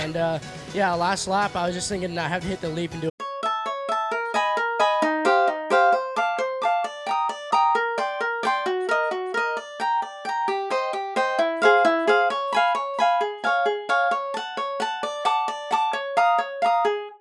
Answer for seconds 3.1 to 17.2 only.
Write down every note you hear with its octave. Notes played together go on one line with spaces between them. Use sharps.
C#5
E5 A5
C#5
E5 A5
A#4
D#5 G#5 B5
A#4
D#5 G#5 B5
D#4
G4 C5 F5
D#4
G4 C5 F5
C5
F5 A5 D6
C5
F5 A5 D6
D5
G5 A#5 D#6
D5
G5 A#5 D#6
A#4
D5 G5 C6
A#4
D5 G5 C6
F#4
A#4 D#5
F#4
A#4 D#5
D5
G5 A#5
D5
G5 A#5
G4
C5 D#5 G5
G4
C5 D#5 G5
E4
G#4 C5 F5
E4
G#4 C5 F5
C#5
F5 G#5 B5
C#5
F5 G#5 B5
G#4
C#5 F5 G#5
G#4
C#5 F5 G#5
C#5
F#5 A5
C#5
F#5 A5
D5
F#5 A5 D6
D5
F#5 A5 D6
C#5
F5 A#5 D#6
C#5
F5 A#5 D#6
G#4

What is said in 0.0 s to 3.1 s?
And uh, yeah, last lap, I was just thinking I have to hit the leap and do